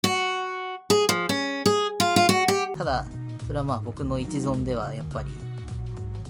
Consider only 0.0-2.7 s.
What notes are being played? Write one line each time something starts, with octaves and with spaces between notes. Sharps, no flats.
F#4
G#4
F3
C#4
G#4
F4
F4
F#4
G4